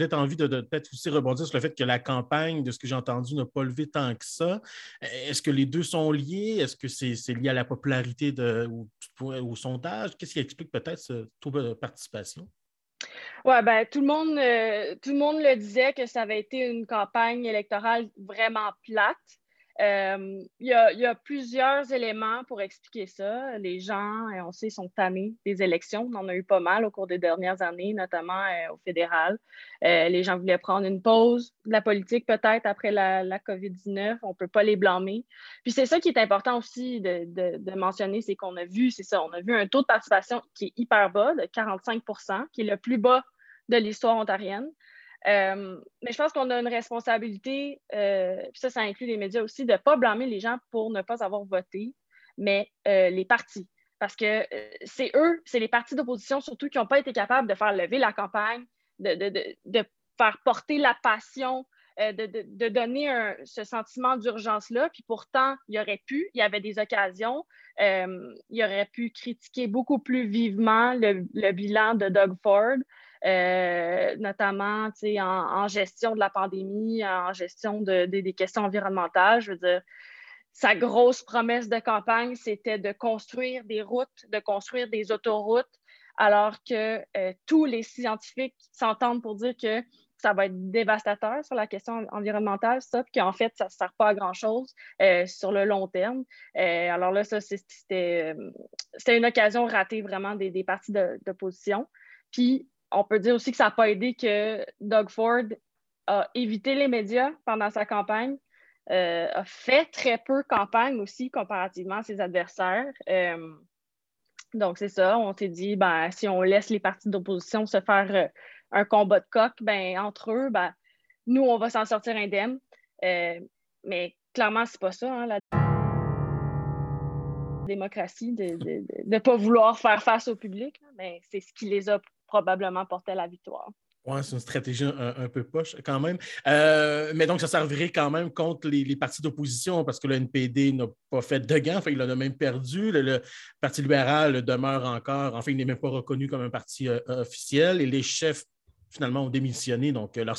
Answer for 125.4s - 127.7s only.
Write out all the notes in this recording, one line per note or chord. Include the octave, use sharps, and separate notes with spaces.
F1 C#2 A2 D3 E5